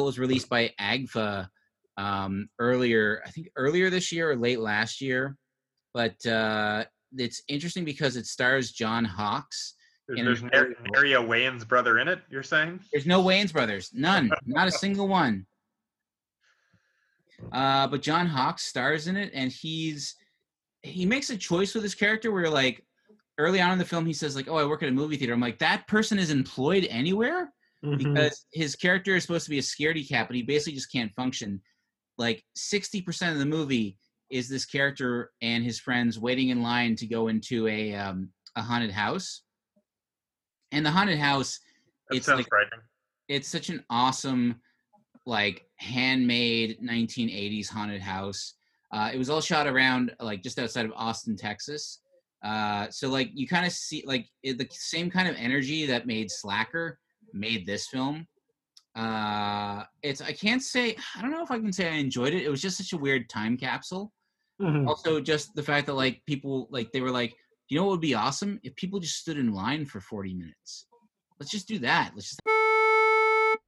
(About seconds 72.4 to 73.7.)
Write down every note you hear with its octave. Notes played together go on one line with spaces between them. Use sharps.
A4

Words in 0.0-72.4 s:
it was released by AGFA um, earlier, I think earlier this year or late last year. But uh, it's interesting because it stars John Hawkes. There's, there's a Nar- very- Naria Wayne's brother in it. You're saying? There's no Wayans brothers, none, not a single one. Uh, but John Hawkes stars in it, and he's he makes a choice with his character where like early on in the film he says like, "Oh, I work at a movie theater." I'm like, that person is employed anywhere Mhm. because his character is supposed to be a scaredy cat, but he basically just can't function. Like sixty percent of the movie is this character and his friends waiting in line to go into a um, a haunted house, and the haunted house That It's sounds like- frightening. it's such an awesome like handmade 1980s haunted house. Uh, it was all shot around like just outside of austin texas. Uh, so like you kind of see like it, the same kind of energy that made slacker made this film. Uh, it's i can't say i don't know if i can say i enjoyed it. It was just such a weird time capsule. Mhm. also just the fact that like people like they were like you know what would be awesome? If people just stood in line for 40 minutes. Let's just do that. Let's just